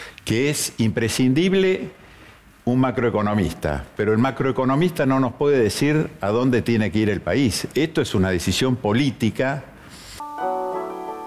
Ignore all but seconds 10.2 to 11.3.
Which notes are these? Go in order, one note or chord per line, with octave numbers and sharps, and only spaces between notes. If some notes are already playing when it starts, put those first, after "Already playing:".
Already playing: D4
F#3 B3 E4 F#5
F#3 A3 E4 E5
G5
A3 D4